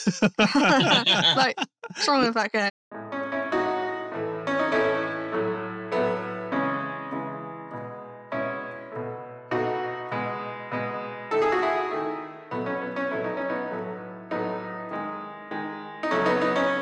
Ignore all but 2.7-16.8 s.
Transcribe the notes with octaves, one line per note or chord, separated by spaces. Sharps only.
A2 G#3
C#4
C#4 E4
A2 G#3 D#4 F#4
A2 E3 A3
C#4
D#4
A2 E3 A3 C#4 E4
A2 F#3 A3
A2 F#3 A3 B3
C#3 E3 G#3 C#4
C#3 E3 G#3
B2 G#3
B2 G#3 C#4 E4
B2 A3
B2 A3 D#4 F#4
B2 G#3
B2 G#3
D#3 A3 A4
G#4
F#4
E4 G#4
D#3 A3
B2 F#3 A3 B3
C#4
B3
C#4
B2 F#3 A3 E4
D#4
C#4
B3 D#4
A2 F#3 A3
A2 F#3 A3 B3 D#4
D#3 G#3
D#3 G#3
D#4
C#3 F#3 A3 C#4
B3 D#4
B3 D#4
C#4